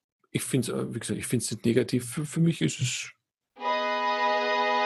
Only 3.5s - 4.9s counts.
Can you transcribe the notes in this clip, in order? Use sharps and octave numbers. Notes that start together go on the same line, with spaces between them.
B3 G#4 B4 D#5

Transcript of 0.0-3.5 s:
ich finde es, wie gesagt, ich finde es nicht negativ. Für, für mich ist es,